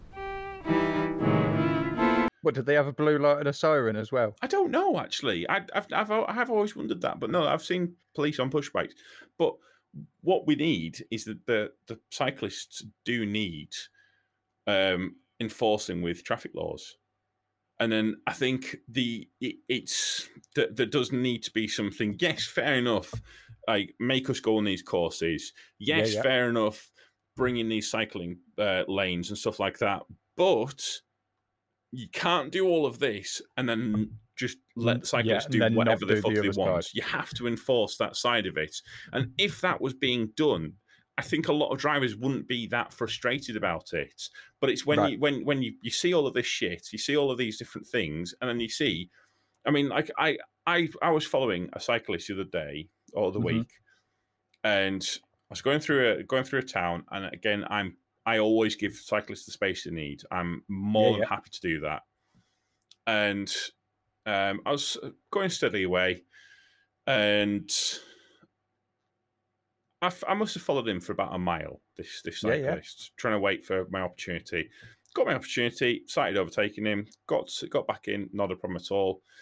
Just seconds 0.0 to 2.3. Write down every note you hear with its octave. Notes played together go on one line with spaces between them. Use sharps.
G4
E3 G3 D#4 E4
A2 C3 D#3 E3 F#3 G#3
C#3 E4 F4
A#3 B3 E4 F4 A4 C5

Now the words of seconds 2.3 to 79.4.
What did they have a blue light and a siren as well? I don't know actually. I, I've, I've I have always wondered that, but no, I've seen police on push bikes. But what we need is that the the cyclists do need um, enforcing with traffic laws, and then I think the it, it's that there does need to be something. Yes, fair enough. Like make us go on these courses. Yes, Yeah, yeah. fair enough. Bringing these cycling uh, lanes and stuff like that, but you can't do all of this and then just let Mm, cyclists yeah, do whatever the do fuck the they want. side. You have to enforce that side of it. And if that was being done, I think a lot of drivers wouldn't be that frustrated about it. But it's when Right. you when when you, you see all of this shit, you see all of these different things, and then you see, I mean, like I I I was following a cyclist the other day or the Mhm. week, and I was going through a going through a town, and again, I'm I always give cyclists the space they need. I'm more Yeah, than yeah. happy to do that. And um, I was going steadily away, and I, f- I must have followed him for about a mile. This this Yeah, yeah. cyclist trying to wait for my opportunity. Got my opportunity, started overtaking him, got got back in, not a problem at all.